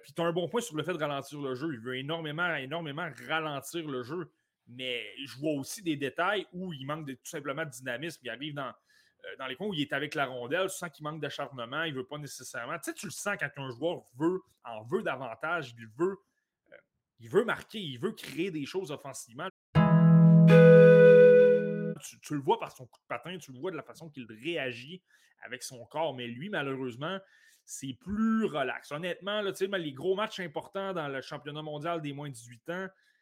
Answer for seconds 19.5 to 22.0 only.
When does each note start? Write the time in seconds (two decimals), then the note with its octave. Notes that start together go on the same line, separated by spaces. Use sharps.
19.75 E3 G#3
20.49 G#4 B4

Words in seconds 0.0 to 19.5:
puis tu as un bon point sur le fait de ralentir le jeu. Il veut énormément, énormément ralentir le jeu mais je vois aussi des détails où il manque tout simplement de dynamisme. Il arrive dans, euh, dans les coins où il est avec la rondelle, tu sens qu'il manque d'acharnement, il ne veut pas nécessairement. Tu sais, tu le sens quand un joueur veut, en veut davantage, il veut, euh, il veut marquer, il veut créer des choses offensivement.